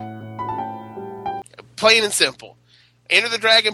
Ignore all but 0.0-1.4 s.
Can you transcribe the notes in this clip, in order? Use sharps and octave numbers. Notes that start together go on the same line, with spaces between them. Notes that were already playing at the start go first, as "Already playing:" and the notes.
Already playing: A2 F#5
A2
B5
A5
A2 G5
G3
G5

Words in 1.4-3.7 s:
Plain and simple. Enter the Dragon